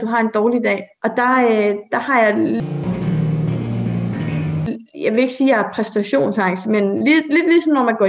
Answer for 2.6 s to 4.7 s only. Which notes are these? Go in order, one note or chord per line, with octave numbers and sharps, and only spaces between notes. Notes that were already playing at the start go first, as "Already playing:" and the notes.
Already playing: D3 F3
A#1 A#2 F#3 G#3
D#3 F#3
A#1 A#2 A#3
G#3
F#3
F3 G#3
G#1 F#2 D3
D#3
D3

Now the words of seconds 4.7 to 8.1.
jeg vil ikke sige, at jeg har præstationsangst, men lidt, lidt ligesom når man går